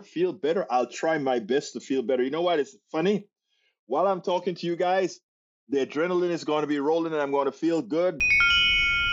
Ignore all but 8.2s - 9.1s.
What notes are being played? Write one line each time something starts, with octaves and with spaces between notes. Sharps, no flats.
D#7
C#7
F6
F#7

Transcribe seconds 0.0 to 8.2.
Feel better. I'll try my best to feel better. You know what? It's funny. While I'm talking to you guys, the adrenaline is going to be rolling and I'm going to feel good.